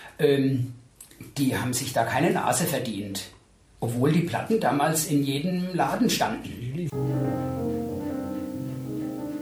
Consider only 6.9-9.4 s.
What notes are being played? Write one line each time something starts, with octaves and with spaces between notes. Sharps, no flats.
C2 C3 D#3 G#4
G#4
D4
C4
F2 C3 D#3 C4
G2 D#3 A#3
A#3
G2 D3 C4
D4
C4
G2 D#3
D2 C3 D#3
D#2 D#3 G#3
C4
D#3 D4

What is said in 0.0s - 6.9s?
ähm, die haben sich da keine Nase verdient. Obwohl die Platten damals in jedem Laden standen.